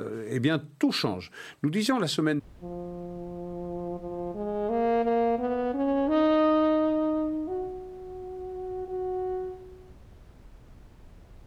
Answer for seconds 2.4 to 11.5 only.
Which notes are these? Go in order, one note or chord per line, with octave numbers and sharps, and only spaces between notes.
F3
F3
G#3
A#3
A#3
B3
C#4
D#4
F#4
F#4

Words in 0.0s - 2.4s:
eh bien tout change. Nous disions la semaine